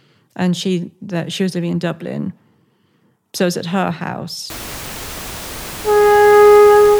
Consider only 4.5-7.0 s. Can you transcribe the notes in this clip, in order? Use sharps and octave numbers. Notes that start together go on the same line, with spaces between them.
G#4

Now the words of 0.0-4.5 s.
And she that she was living in Dublin, so I was at her house.